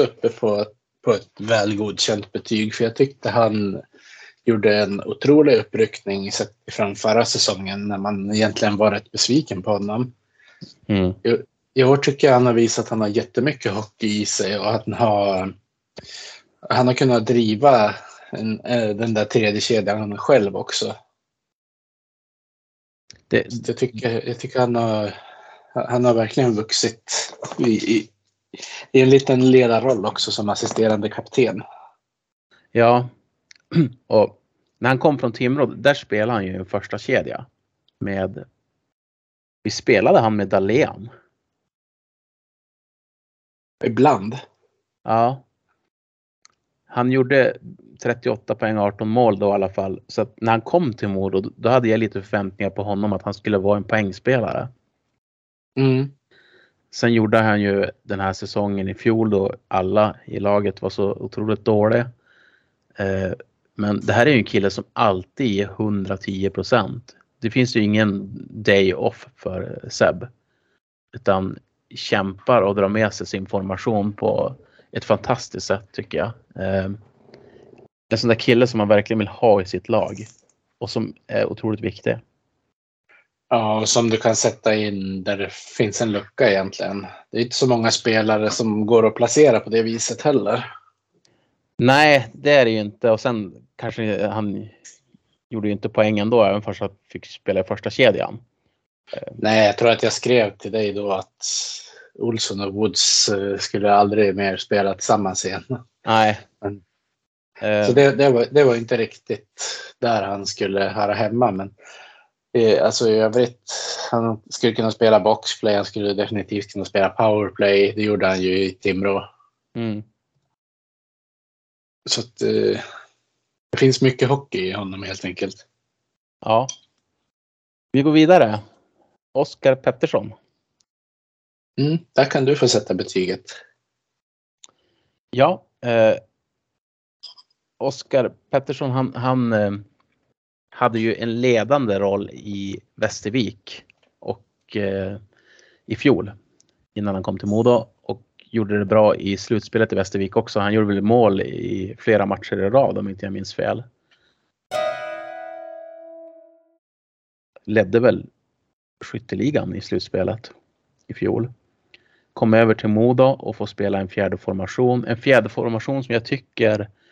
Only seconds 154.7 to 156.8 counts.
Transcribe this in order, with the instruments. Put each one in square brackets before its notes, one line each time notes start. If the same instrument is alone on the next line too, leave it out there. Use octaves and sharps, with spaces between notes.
[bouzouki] E4 D#5 F5 F#5